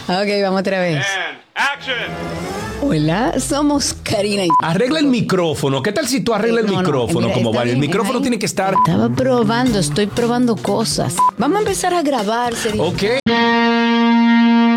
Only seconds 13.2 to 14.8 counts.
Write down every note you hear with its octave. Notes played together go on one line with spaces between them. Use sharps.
A#3 A#4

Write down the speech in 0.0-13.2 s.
Ok, vamos otra vez. Hola, somos Karina y... Arregla el micrófono. ¿Qué tal si tú arreglas el No, no, micrófono mira, como vale? El micrófono ahí. tiene que estar. Estaba probando, estoy probando cosas. Vamos a empezar a grabar, Sergio. Ok,